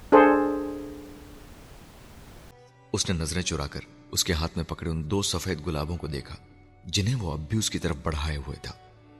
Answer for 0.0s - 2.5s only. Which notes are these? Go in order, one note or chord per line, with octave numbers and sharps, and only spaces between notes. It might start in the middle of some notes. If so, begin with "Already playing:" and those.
D4 G#4 A4 C5